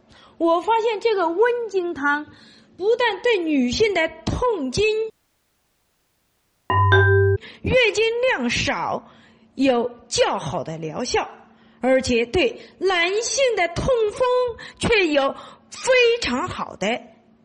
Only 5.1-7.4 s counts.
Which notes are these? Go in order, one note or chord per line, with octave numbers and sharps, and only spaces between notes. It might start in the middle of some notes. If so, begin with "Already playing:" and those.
G2
G4